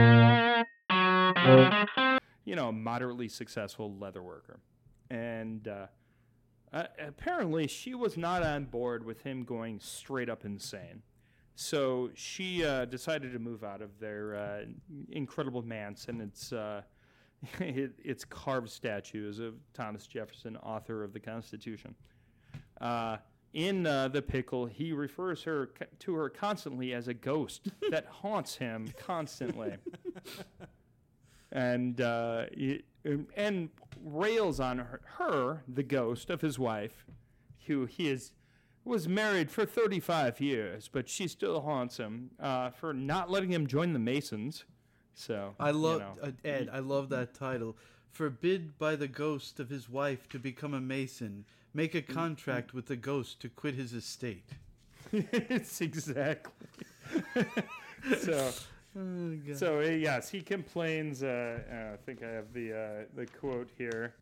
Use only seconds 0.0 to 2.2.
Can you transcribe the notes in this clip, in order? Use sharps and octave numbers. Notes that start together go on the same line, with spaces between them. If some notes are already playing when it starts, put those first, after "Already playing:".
Already playing: A#2 A#3
F#3
F3
C3 F#3
F#3
G#3
C4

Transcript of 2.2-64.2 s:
you know, moderately successful leather worker. And uh, apparently she was not on board with him going straight up insane. So she uh, decided to move out of their uh, incredible manse, and it's uh, it, it's carved statues of Thomas Jefferson, author of the Constitution. Uh, in uh, the pickle, he refers her to her constantly as a ghost that haunts him constantly, and uh, it, and rails on her, her, the ghost of his wife, who he is was married for 35 years, but she still haunts him uh, for not letting him join the Masons. So I love you know. uh, Ed. I love that title. Forbid by the ghost of his wife to become a mason. Make a contract with the ghost to quit his estate. it's exactly. so, so uh, yes, he complains. Uh, uh, I think I have the uh, the quote here.